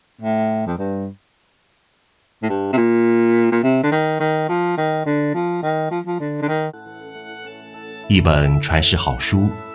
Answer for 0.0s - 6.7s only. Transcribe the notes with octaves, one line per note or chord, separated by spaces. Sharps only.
A2
F2
G2
A2
G2
C3
A#2
A#2
C3
D3
D#3
D#3
F3
D#3
D3
F3
D#3
F3
F3
D3
D3
D#3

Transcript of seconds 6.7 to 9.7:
一本传世好书，